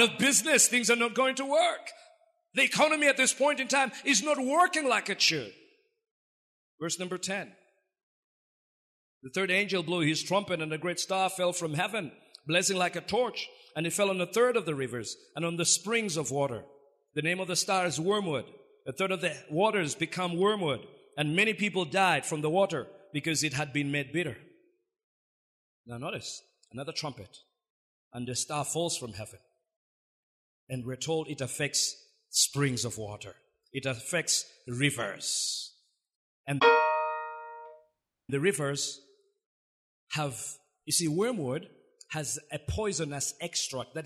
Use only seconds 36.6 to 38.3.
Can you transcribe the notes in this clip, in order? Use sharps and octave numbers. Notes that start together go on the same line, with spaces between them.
A#4 D#5 C#6